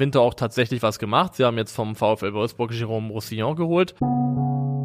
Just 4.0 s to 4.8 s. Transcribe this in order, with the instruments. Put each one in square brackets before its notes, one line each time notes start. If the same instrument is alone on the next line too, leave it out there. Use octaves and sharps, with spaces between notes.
[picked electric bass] C#3 B3
C#3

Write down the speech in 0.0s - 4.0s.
Winter auch tatsächlich was gemacht gemacht. Sie haben jetzt vom VfL Wolfsburg Jérôme Roussillon geholt